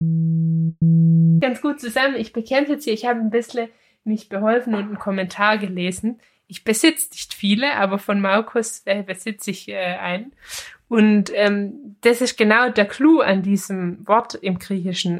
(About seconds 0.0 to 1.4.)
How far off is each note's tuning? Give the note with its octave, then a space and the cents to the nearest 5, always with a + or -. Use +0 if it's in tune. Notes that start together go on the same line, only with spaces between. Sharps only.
E3 -20
E3 -5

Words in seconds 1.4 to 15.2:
ganz gut zusammen. Ich bekenne jetzt hier, ich habe ein bisschen mich beholfen und einen Kommentar gelesen. Ich besitze nicht viele, aber von Markus äh, besitze ich äh, einen. Und ähm, das ist genau der Clou an diesem Wort im Griechischen.